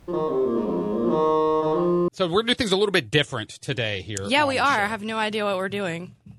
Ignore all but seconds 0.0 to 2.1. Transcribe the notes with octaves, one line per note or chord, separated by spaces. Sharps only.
F3
D#3
C3
A#2
G#2
F2
G#2
A#2
F3
D#3
D#3
F3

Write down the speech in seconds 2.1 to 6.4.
So we're gonna do things a little bit different today here. yeah, we are. I have no idea what we're doing.